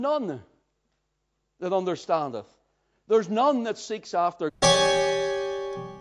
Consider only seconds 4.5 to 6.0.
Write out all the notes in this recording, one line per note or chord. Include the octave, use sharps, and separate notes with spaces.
G4 C#5 D5 G#5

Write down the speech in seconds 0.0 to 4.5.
none that understandeth. There's none that seeks after